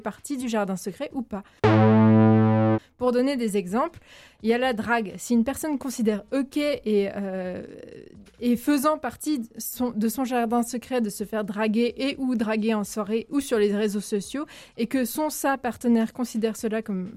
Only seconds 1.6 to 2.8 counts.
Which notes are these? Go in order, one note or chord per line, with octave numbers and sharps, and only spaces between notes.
A2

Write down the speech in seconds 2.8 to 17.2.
Pour donner des exemples, il y a la drague. Si une personne considère ok et, euh, et faisant partie de son, jardin secret de se faire draguer et ou draguer en soirée ou sur les réseaux sociaux et que son sa partenaire considère cela comme,